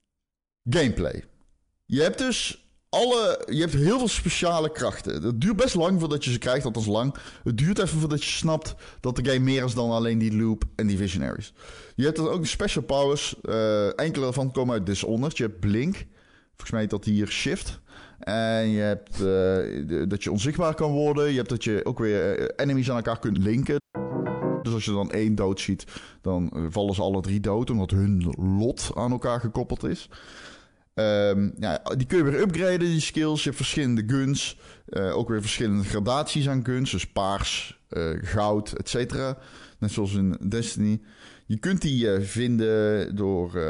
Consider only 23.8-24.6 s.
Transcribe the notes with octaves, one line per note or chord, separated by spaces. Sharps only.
C2 B4
C3 D#3 F#3
C2 B4
C3 D#3 F#3 C5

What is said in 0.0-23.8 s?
gameplay. Je hebt dus alle. Je hebt heel veel speciale krachten. Het duurt best lang voordat je ze krijgt, althans lang. Het duurt even voordat je snapt dat de game meer is dan alleen die loop en die visionaries. Je hebt dan ook special powers. eh, enkele daarvan komen uit Dishonored. Je hebt Blink. Volgens mij heet dat hier Shift. En je hebt eh, dat je onzichtbaar kan worden. Je hebt dat je ook weer eh, enemies aan elkaar kunt linken.